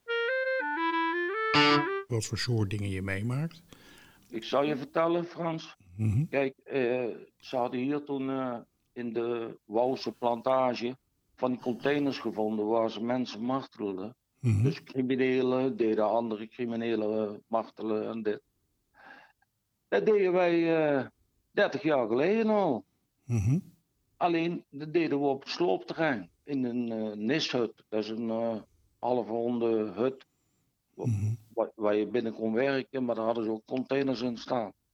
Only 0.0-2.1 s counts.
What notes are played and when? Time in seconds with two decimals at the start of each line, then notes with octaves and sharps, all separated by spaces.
0.09 A#4
0.29 C5
0.45 C5
0.61 D4
0.77 E4
0.92 E4
1.13 F4
1.29 G4
1.35 A4
1.55 D3 D4
1.70 E4
1.87 G4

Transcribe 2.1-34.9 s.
wat voor soort dingen je meemaakt. Ik zal je vertellen, Frans. Mhm. Kijk, eh, ze hadden hier toen eh, in de Wouwse plantage van die containers gevonden waar ze mensen martelden. Mhm. Dus criminelen deden andere criminelen eh, martelen en dit. Dat deden wij eh 30 jaar geleden al. Mhm. Alleen, dat deden we op het sloopterrein. In een eh nishut. Dat is een eh halfronde hut. Mhm. Waar, waar je binnen kon werken, maar daar hadden ze ook containers in staan.